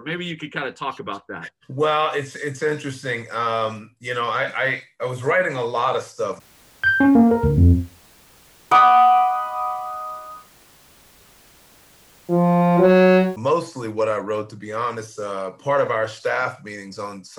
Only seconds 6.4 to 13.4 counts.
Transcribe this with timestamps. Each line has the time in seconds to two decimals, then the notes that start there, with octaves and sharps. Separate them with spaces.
6.84 G6
7.00 C#4
7.15 A#3
7.31 A#4
7.43 D2
7.57 F2
8.71 D#5 F#5 B5 D6
12.30 F3
12.79 F#3